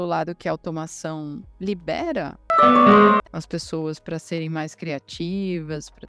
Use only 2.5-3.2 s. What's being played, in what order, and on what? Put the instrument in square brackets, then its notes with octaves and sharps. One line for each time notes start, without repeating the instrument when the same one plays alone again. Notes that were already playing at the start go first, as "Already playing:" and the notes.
Already playing: [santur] E5
[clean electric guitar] B3 [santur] D5
[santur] C#5
[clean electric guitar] G#3
[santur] C5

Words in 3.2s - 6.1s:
as pessoas para serem mais criativas, para